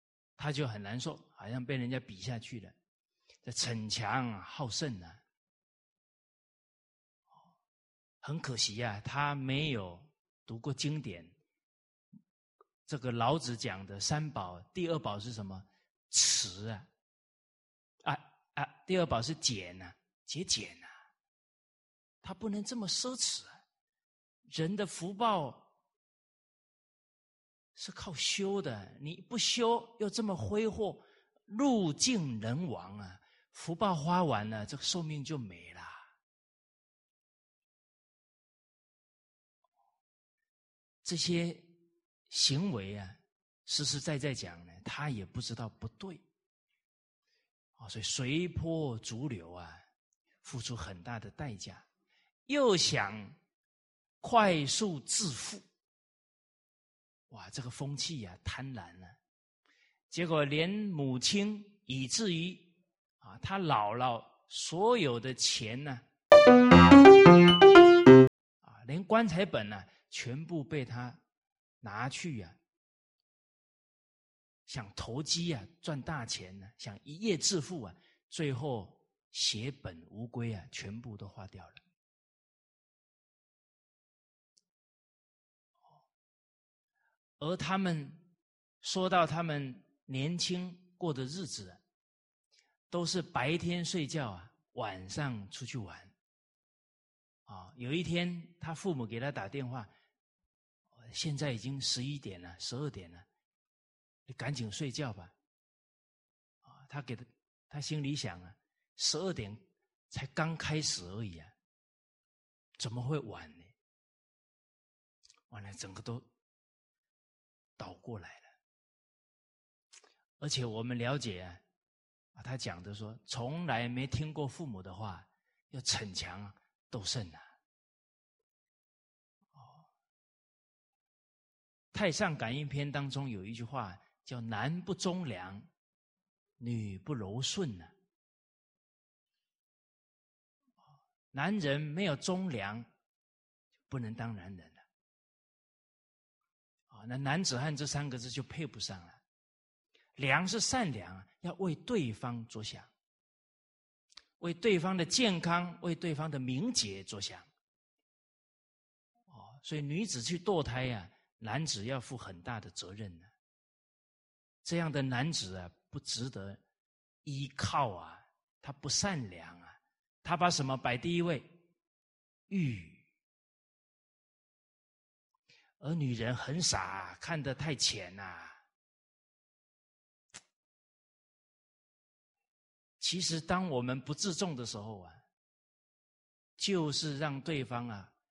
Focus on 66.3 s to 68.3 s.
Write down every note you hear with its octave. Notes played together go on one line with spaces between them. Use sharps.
D5
B3
F2
C#4
G4
F3
F#7
G4
F4
C3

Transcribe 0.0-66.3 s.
他就很难受，好像被人家比下去了。这逞强好胜呢，很可惜呀，他没有读过经典。这个老子讲的三宝，第二宝是什么？慈啊，啊啊！第二宝是俭呐，节俭呐。他不能这么奢侈啊！人的福报是靠修的，你不修又这么挥霍，路尽人亡啊！福报花完了，这个寿命就没了。这些行为啊，实实在在讲呢，他也不知道不对。啊，所以随波逐流啊，付出很大的代价，又想快速致富，哇，这个风气呀，贪婪了，结果连母亲，以至于。啊，他姥姥所有的钱呢，